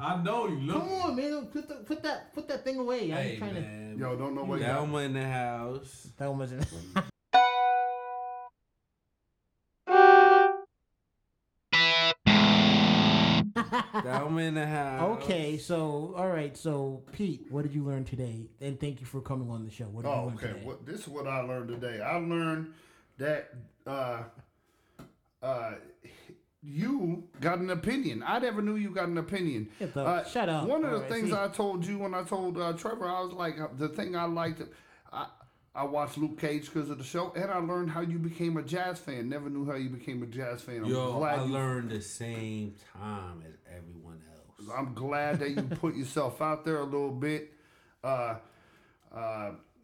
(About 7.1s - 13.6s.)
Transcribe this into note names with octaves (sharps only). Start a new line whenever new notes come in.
B4 F#5
F#4 G4
B4 E5
E2 A2 G#3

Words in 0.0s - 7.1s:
I know you looking. Come on, man. Put the, put that put that thing away. I'm trying man. Yo, don't know what you got. Thelma in the house. to. That wasn't.